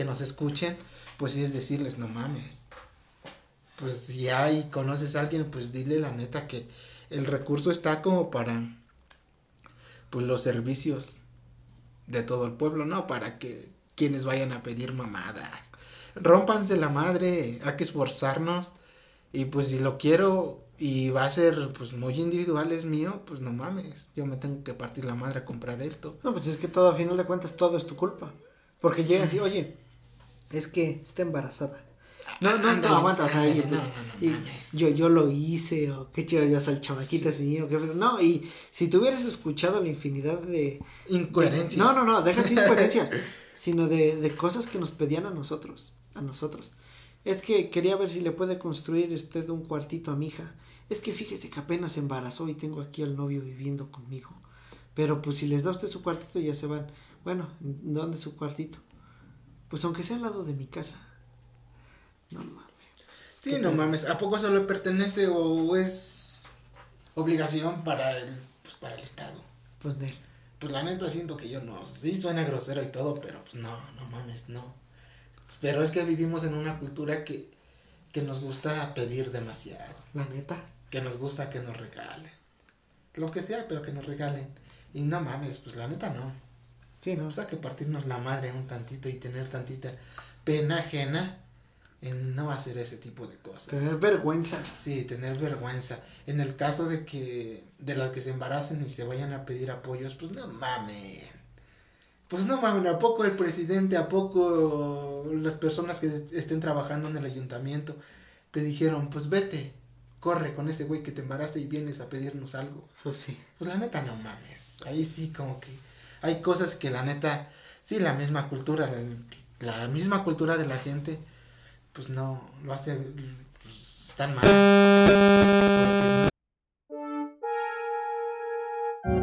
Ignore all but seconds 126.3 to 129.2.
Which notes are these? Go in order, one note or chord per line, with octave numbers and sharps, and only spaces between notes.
D4 A4
A4 A#4 G#5
D2 G#2 B2 F#3 F5 G5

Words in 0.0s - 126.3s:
nos escuchen, pues sí es decirles, no mames. Pues si hay, conoces a alguien, pues dile la neta que el recurso está como para pues los servicios de todo el pueblo, no para que quienes vayan a pedir mamadas. Rómpanse la madre, hay que esforzarnos y pues si lo quiero y va a ser pues muy individual es mío, pues no mames, yo me tengo que partir la madre a comprar esto. No, pues es que todo, a final de cuentas, todo es tu culpa. Porque llega así, oye, es que está embarazada. No, no, no, Ándale, aguanta, o sea, oye, pues, no, no, no y yo, yo lo hice, o qué chido, ya el chamaquita así, o qué. No, y si tú hubieras escuchado la infinidad de... Incoherencias. No, no, no, déjate incoherencias. sino de, de cosas que nos pedían a nosotros, a nosotros. Es que quería ver si le puede construir usted un cuartito a mi hija. Es que fíjese que apenas se embarazó y tengo aquí al novio viviendo conmigo. Pero pues si les da usted su cuartito ya se van. Bueno, ¿dónde es su cuartito? Pues aunque sea al lado de mi casa. No mames. Sí, no mames. ¿A poco eso le pertenece o es obligación para el, pues, para el Estado? Pues de Pues la neta siento que yo no. Sí suena grosero y todo, pero pues no, no mames, no. Pero es que vivimos en una cultura que, que nos gusta pedir demasiado. la neta. Que nos gusta que nos regalen. Lo que sea, pero que nos regalen. Y no mames, pues la neta no. Sí, ¿no? O sea, que partirnos la madre un tantito y tener tantita pena ajena en no hacer ese tipo de cosas. Tener vergüenza. Sí, tener vergüenza. En el caso de que de las que se embaracen y se vayan a pedir apoyos, pues no mamen. Pues no mamen, ¿a poco el presidente, a poco las personas que estén trabajando en el ayuntamiento te dijeron, pues vete, corre con ese güey que te embaraza y vienes a pedirnos algo? Pues sí. Pues la neta no mames. Ahí sí como que hay cosas que la neta, sí, la misma cultura, la, la misma cultura de la gente, pues no, lo hace, pues, están mal. Porque no